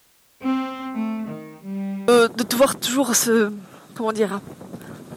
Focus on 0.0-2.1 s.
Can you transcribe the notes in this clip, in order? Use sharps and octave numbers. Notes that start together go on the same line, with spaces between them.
C4
A3
D#3
G3